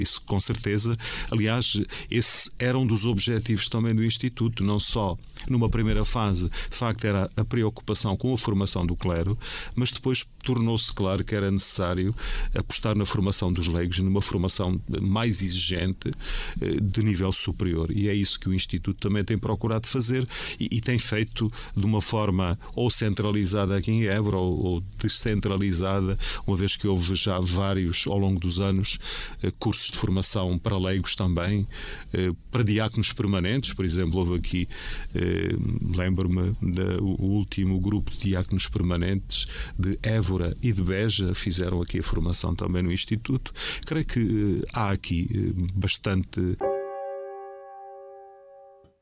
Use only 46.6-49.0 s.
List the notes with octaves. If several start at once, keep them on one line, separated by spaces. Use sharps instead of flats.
G4 C#5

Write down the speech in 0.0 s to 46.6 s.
Isso, com certeza, aliás, esse era um dos objetivos também do Instituto, não só numa primeira fase, de facto, era a preocupação com a formação do clero, mas depois tornou-se claro que era necessário apostar na formação dos leigos, numa formação mais exigente, eh, de nível superior. E é isso que o Instituto também tem procurado fazer e, e tem feito de uma forma ou centralizada aqui em Évora ou, ou descentralizada, uma vez que houve já vários, ao longo dos anos, eh, cursos de formação para leigos também, eh, para diáconos permanentes, por exemplo, houve aqui, lembro-me, o último grupo de diáconos permanentes de Évora e de Beja fizeram aqui a formação também no Instituto. Creio que eh, há aqui eh, bastante.